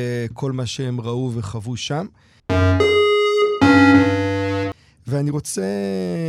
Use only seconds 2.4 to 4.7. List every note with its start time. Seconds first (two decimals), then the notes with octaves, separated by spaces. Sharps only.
2.50 F#2
2.80 G#4
3.61 G2 C#4
3.95 G2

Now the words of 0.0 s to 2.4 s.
כל מה שהם ראו וחוו שם.